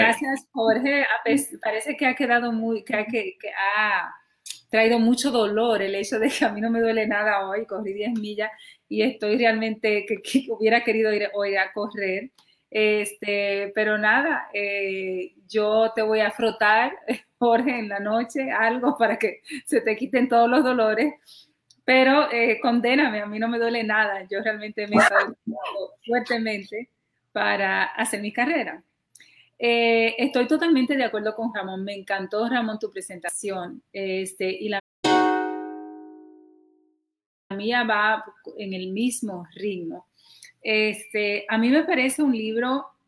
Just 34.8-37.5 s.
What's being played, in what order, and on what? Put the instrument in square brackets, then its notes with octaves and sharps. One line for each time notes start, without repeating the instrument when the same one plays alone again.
[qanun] D#4 F#4 G#4 C5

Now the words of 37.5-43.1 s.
mía va en el mismo ritmo. Este, a mí me parece un libro,